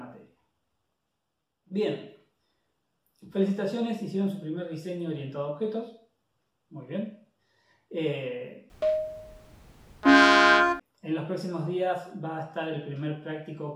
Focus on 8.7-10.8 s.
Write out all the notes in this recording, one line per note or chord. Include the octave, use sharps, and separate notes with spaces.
D#5
G#3 C#4 F4 F6 G6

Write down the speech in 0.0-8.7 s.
materia. Bien, felicitaciones, hicieron su primer diseño orientado a objetos. Muy bien. Eh,